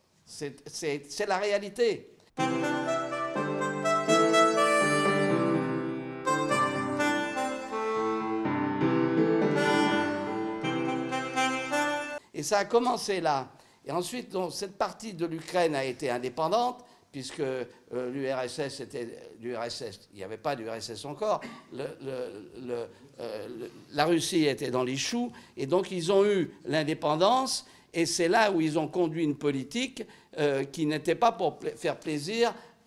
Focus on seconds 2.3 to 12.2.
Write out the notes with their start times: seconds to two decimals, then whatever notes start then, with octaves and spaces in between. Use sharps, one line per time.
2.38 C3 E3 C4
2.63 D4
2.87 E5
3.11 D5
3.35 D3 G3 C5
3.60 C5
3.84 E5
4.08 E3 A3 E5
4.33 E5
4.57 D5
4.81 D3 G3
5.05 D3 G3
5.29 C3 E3
5.54 C3 E3
6.26 A2 D3 C5
6.51 G2 C3 D5
6.75 G2 C3
6.89 G2
6.99 A2 D4
7.36 C4
7.71 A3
7.96 A2
8.20 A2
8.45 G2 C3
8.81 C3 E3
9.17 E3 A3
9.42 D3 G3
9.54 D4
9.65 A2
9.82 A2
9.90 G2
10.26 A2
10.63 C3 E3 C4
10.87 C4
11.11 C4
11.36 C4
11.72 D4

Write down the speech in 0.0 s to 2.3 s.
C'est la réalité.